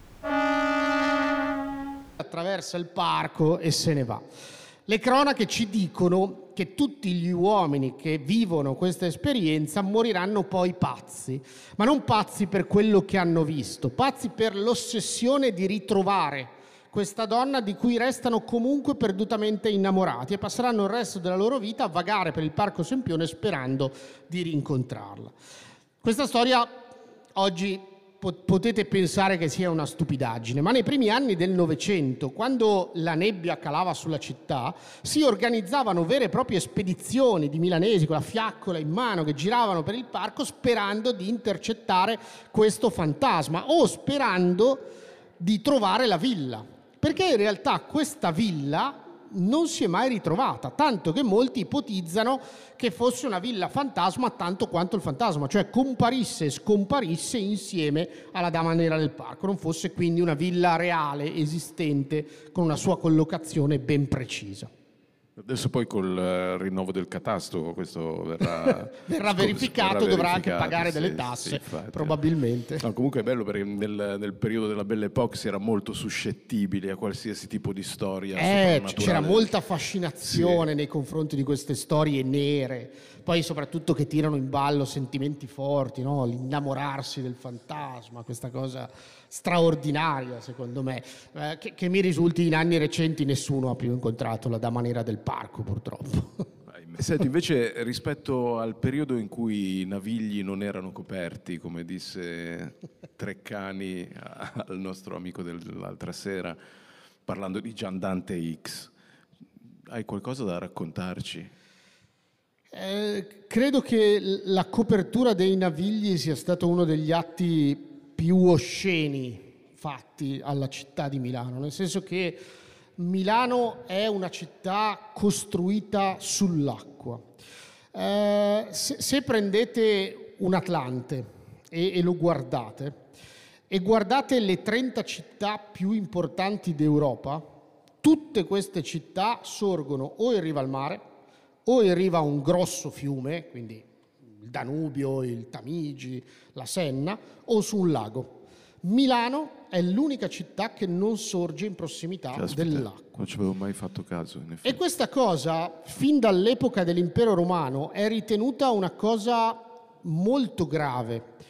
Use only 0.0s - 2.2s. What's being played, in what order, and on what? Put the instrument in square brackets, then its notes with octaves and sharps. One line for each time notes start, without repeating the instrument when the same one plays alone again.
[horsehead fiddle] C#4 [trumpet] D4 [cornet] D#5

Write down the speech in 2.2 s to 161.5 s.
attraversa il parco e se ne va. Le cronache ci dicono che tutti gli uomini che vivono questa esperienza moriranno poi pazzi, ma non pazzi per quello che hanno visto, pazzi per l'ossessione di ritrovare questa donna di cui restano comunque perdutamente innamorati e passeranno il resto della loro vita a vagare per il Parco Sempione sperando di rincontrarla. Questa storia oggi potete pensare che sia una stupidaggine, ma nei primi anni del Novecento, quando la nebbia calava sulla città, si organizzavano vere e proprie spedizioni di milanesi con la fiaccola in mano che giravano per il parco sperando di intercettare questo fantasma o sperando di trovare la villa perché in realtà questa villa non si è mai ritrovata, tanto che molti ipotizzano che fosse una villa fantasma tanto quanto il fantasma, cioè comparisse e scomparisse insieme alla Dama Nera del Parco, non fosse quindi una villa reale, esistente, con una sua collocazione ben precisa. Adesso poi col eh, rinnovo del catasto questo verrà, verrà verificato, verrà dovrà anche pagare sì, delle tasse, sì, probabilmente. No, comunque è bello perché nel, nel, periodo della Belle Époque si era molto suscettibile a qualsiasi tipo di storia. Eh, c'era molta fascinazione sì. nei confronti di queste storie nere, poi soprattutto che tirano in ballo sentimenti forti, no? l'innamorarsi del fantasma, questa cosa straordinaria secondo me, eh, che, che mi risulti in anni recenti nessuno ha più incontrato la Dama Nera del parco purtroppo. Senti, invece rispetto al periodo in cui i navigli non erano coperti, come disse Treccani al nostro amico dell'altra sera, parlando di Gian Dante X, hai qualcosa da raccontarci? Eh, credo che la copertura dei navigli sia stato uno degli atti più osceni fatti alla città di Milano, nel senso che Milano è una città costruita sull'acqua. Eh, se, se, prendete un Atlante e, e lo guardate, e guardate le 30 città più importanti d'Europa, tutte queste città sorgono o in riva al mare, o in riva a un grosso fiume, quindi il Danubio, il Tamigi, la Senna, o su un lago. Milano è l'unica città che non sorge in prossimità Caspita, dell'acqua. Non ci avevo mai fatto caso. In effetti. E questa cosa, fin dall'epoca dell'impero romano, è ritenuta una cosa molto grave,